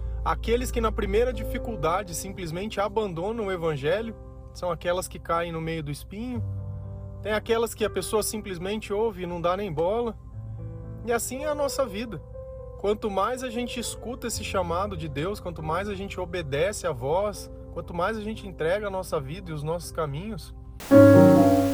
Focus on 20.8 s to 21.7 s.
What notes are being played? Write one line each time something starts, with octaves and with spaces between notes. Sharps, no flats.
G#2 C#4 C#5
D#3 F#3
G2